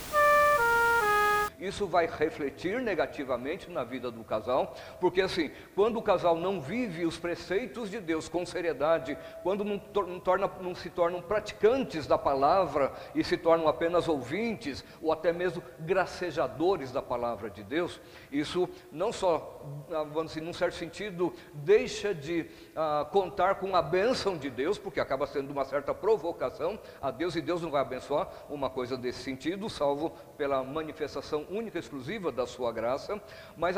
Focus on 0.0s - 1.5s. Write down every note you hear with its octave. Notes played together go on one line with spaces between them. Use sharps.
D5
A#4
G#4